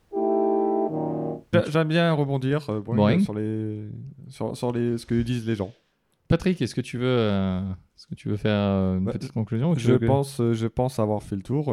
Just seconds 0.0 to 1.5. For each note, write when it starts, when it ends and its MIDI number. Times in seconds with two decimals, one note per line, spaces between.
0.14 0.87 57
0.14 0.87 63
0.14 0.87 64
0.14 0.87 67
0.89 1.32 42
0.89 1.32 46
0.89 1.32 51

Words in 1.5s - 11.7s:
j'aime bien rebondir euh, sur les sur, sur les ce que disent les gens. Patrick, est-ce que tu veux, euh, est-ce que tu veux faire euh, une Bah, petite conclusion Je que- pense, euh, je pense avoir fait le tour.